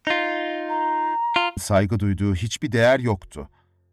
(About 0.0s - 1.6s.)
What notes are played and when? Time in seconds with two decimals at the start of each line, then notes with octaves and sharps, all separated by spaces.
0.07 D#4 F4
0.69 A#5
1.36 F4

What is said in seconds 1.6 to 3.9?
saygı duyduğu hiçbir değer yoktu.